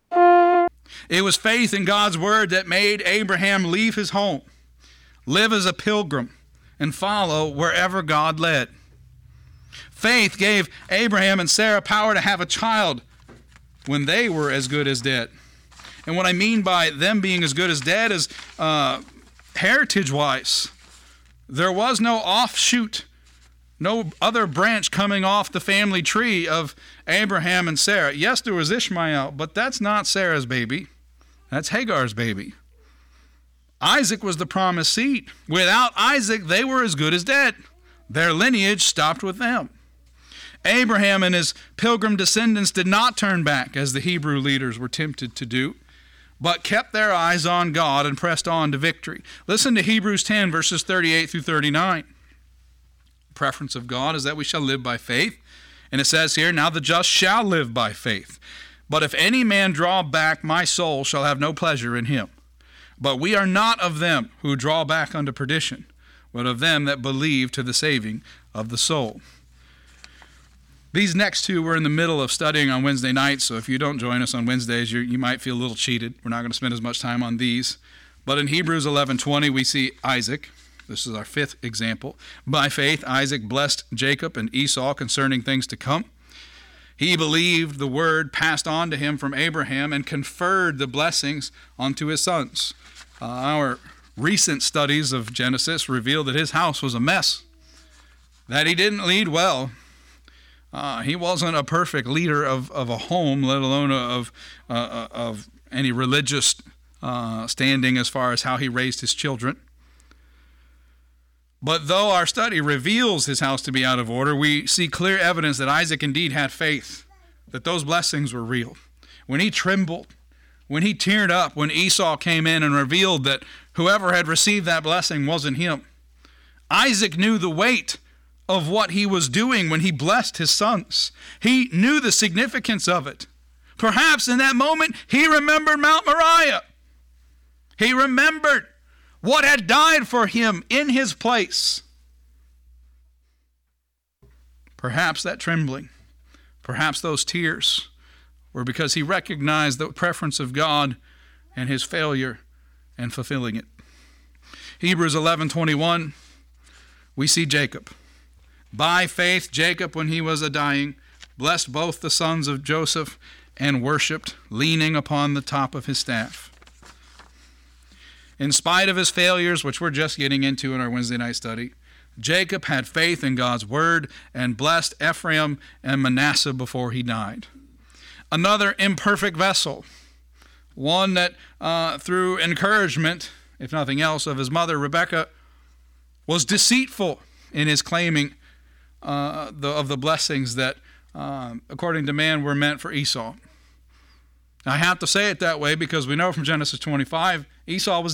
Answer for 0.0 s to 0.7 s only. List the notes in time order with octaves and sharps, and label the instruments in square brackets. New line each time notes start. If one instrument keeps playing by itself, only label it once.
[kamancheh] F4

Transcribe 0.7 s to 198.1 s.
It was faith in God's word that made Abraham leave his home, live as a pilgrim, and follow wherever God led. Faith gave Abraham and Sarah power to have a child when they were as good as dead. And what I mean by them being as good as dead is uh, heritage wise. There was no offshoot, no other branch coming off the family tree of Abraham and Sarah. Yes, there was Ishmael, but that's not Sarah's baby, that's Hagar's baby. Isaac was the promised seed. Without Isaac, they were as good as dead. Their lineage stopped with them. Abraham and his pilgrim descendants did not turn back, as the Hebrew leaders were tempted to do, but kept their eyes on God and pressed on to victory. Listen to Hebrews 10, verses 38 through 39. Preference of God is that we shall live by faith. And it says here, Now the just shall live by faith. But if any man draw back, my soul shall have no pleasure in him. But we are not of them who draw back unto perdition, but of them that believe to the saving of the soul. These next two we're in the middle of studying on Wednesday night, so if you don't join us on Wednesdays, you, you might feel a little cheated. We're not going to spend as much time on these. But in Hebrews 11:20, we see Isaac. This is our fifth example. By faith, Isaac blessed Jacob and Esau concerning things to come. He believed the word passed on to him from Abraham and conferred the blessings onto his sons. Uh, our recent studies of Genesis reveal that his house was a mess, that he didn't lead well, uh, he wasn't a perfect leader of, of a home, let alone of, uh, uh, of any religious uh, standing as far as how he raised his children. But though our study reveals his house to be out of order, we see clear evidence that Isaac indeed had faith, that those blessings were real. When he trembled, when he teared up, when Esau came in and revealed that whoever had received that blessing wasn't him, Isaac knew the weight of what he was doing when he blessed his sons. He knew the significance of it. Perhaps in that moment, he remembered Mount Moriah. He remembered what had died for him in his place. Perhaps that trembling, perhaps those tears were because he recognized the preference of God and his failure in fulfilling it. Hebrews 11:21 we see Jacob by faith, Jacob, when he was a dying, blessed both the sons of Joseph and worshiped, leaning upon the top of his staff. In spite of his failures, which we're just getting into in our Wednesday night study, Jacob had faith in God's word and blessed Ephraim and Manasseh before he died. Another imperfect vessel, one that uh, through encouragement if nothing else, of his mother Rebekah, was deceitful in his claiming uh, the, of the blessings that, um, according to man, were meant for Esau. I have to say it that way because we know from Genesis 25 Esau was